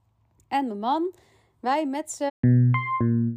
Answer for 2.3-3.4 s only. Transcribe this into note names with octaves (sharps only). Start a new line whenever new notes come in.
B2
C6
A#2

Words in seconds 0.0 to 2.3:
En mijn man. Wij